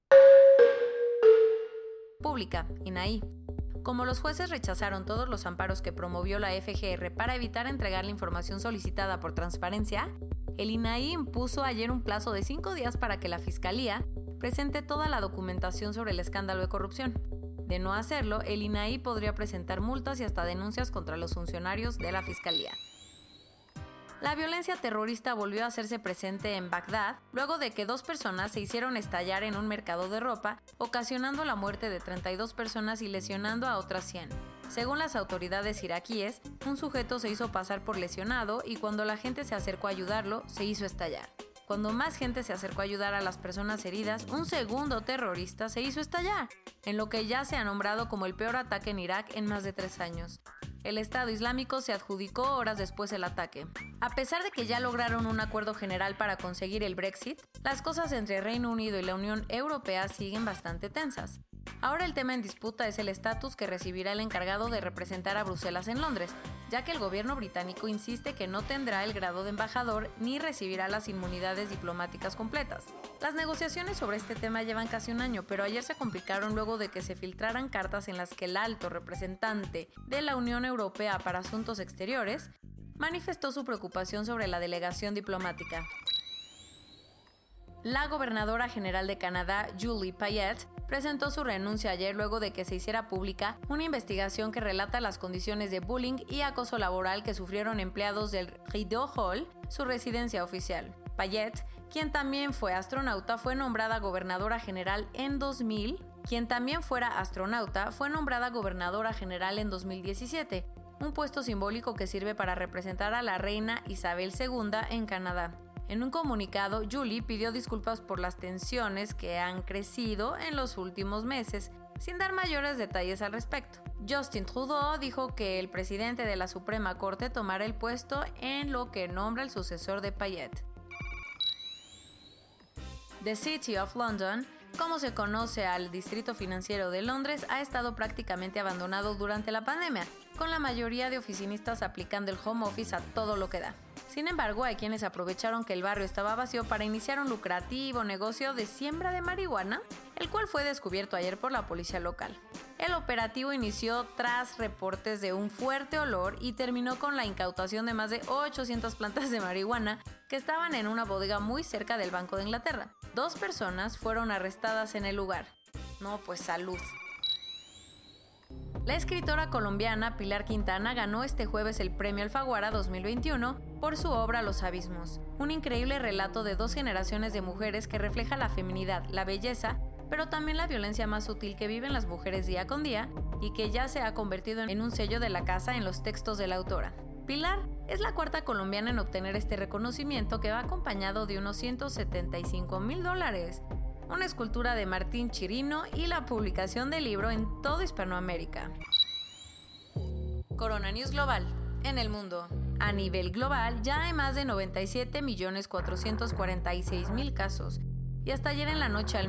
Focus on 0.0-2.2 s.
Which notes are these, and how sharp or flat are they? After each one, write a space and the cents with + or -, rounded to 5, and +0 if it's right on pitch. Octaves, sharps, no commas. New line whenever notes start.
C#5 -25
A#4 +40
A4 +20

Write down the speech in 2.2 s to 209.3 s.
Pública, INAI. Como los jueces rechazaron todos los amparos que promovió la FGR para evitar entregar la información solicitada por transparencia, el INAI impuso ayer un plazo de cinco días para que la Fiscalía presente toda la documentación sobre el escándalo de corrupción. De no hacerlo, el INAI podría presentar multas y hasta denuncias contra los funcionarios de la Fiscalía. La violencia terrorista volvió a hacerse presente en Bagdad luego de que dos personas se hicieron estallar en un mercado de ropa, ocasionando la muerte de 32 personas y lesionando a otras 100. Según las autoridades iraquíes, un sujeto se hizo pasar por lesionado y cuando la gente se acercó a ayudarlo, se hizo estallar. Cuando más gente se acercó a ayudar a las personas heridas, un segundo terrorista se hizo estallar, en lo que ya se ha nombrado como el peor ataque en Irak en más de tres años. El Estado Islámico se adjudicó horas después el ataque. A pesar de que ya lograron un acuerdo general para conseguir el Brexit, las cosas entre Reino Unido y la Unión Europea siguen bastante tensas. Ahora el tema en disputa es el estatus que recibirá el encargado de representar a Bruselas en Londres, ya que el gobierno británico insiste que no tendrá el grado de embajador ni recibirá las inmunidades diplomáticas completas. Las negociaciones sobre este tema llevan casi un año, pero ayer se complicaron luego de que se filtraran cartas en las que el alto representante de la Unión Europea para Asuntos Exteriores manifestó su preocupación sobre la delegación diplomática. La gobernadora general de Canadá, Julie Payette, presentó su renuncia ayer luego de que se hiciera pública una investigación que relata las condiciones de bullying y acoso laboral que sufrieron empleados del Rideau Hall, su residencia oficial. Payette, quien también fue astronauta, fue nombrada gobernadora general en 2000. Quien también fuera astronauta fue nombrada gobernadora general en 2017, un puesto simbólico que sirve para representar a la reina Isabel II en Canadá. En un comunicado, Julie pidió disculpas por las tensiones que han crecido en los últimos meses, sin dar mayores detalles al respecto. Justin Trudeau dijo que el presidente de la Suprema Corte tomará el puesto en lo que nombra el sucesor de Payette. The City of London, como se conoce al distrito financiero de Londres, ha estado prácticamente abandonado durante la pandemia, con la mayoría de oficinistas aplicando el home office a todo lo que da. Sin embargo, hay quienes aprovecharon que el barrio estaba vacío para iniciar un lucrativo negocio de siembra de marihuana, el cual fue descubierto ayer por la policía local. El operativo inició tras reportes de un fuerte olor y terminó con la incautación de más de 800 plantas de marihuana que estaban en una bodega muy cerca del Banco de Inglaterra. Dos personas fueron arrestadas en el lugar. No, pues salud. La escritora colombiana Pilar Quintana ganó este jueves el Premio Alfaguara 2021 por su obra Los Abismos, un increíble relato de dos generaciones de mujeres que refleja la feminidad, la belleza, pero también la violencia más sutil que viven las mujeres día con día y que ya se ha convertido en un sello de la casa en los textos de la autora. Pilar es la cuarta colombiana en obtener este reconocimiento que va acompañado de unos 175 mil dólares, una escultura de Martín Chirino y la publicación del libro en toda Hispanoamérica. Corona News Global. En el mundo. A nivel global ya hay más de 97.446.000 casos y hasta ayer en la noche al